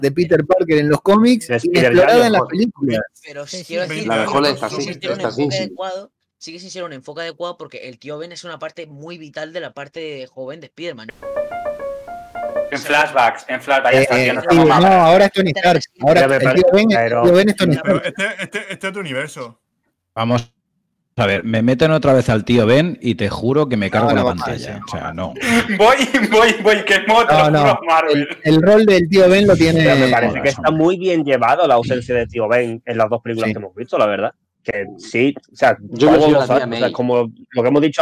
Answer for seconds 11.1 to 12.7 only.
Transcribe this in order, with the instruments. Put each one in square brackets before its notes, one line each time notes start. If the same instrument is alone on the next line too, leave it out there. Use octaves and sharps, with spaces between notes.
[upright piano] C#5
D5
F5
D5
C#5
F5
F5
D5
C#5
D5